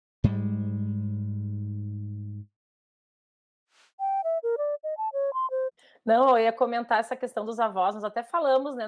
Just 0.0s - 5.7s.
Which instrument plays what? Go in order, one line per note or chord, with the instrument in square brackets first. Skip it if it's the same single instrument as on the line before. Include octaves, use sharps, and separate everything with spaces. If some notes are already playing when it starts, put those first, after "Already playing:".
[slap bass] G#2 G3 G#3
[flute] G5
E5
A#4
D5
D#5
A5
C#5
C6
C5